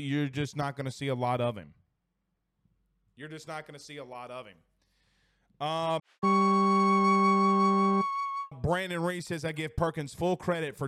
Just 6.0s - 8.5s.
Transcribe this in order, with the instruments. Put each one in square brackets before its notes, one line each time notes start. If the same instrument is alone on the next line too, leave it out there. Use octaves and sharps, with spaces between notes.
[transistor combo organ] G3 [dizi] C#6